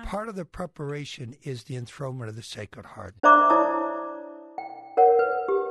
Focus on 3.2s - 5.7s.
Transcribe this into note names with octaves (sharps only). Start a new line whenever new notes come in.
D4 C5 D5 E5 A#5 D6
E4 C#5 D5 A5 D#6
G5
A#4 C#5 F#5
B4
G4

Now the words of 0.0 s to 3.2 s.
And part of the preparation is the enthronement of the Sacred Heart.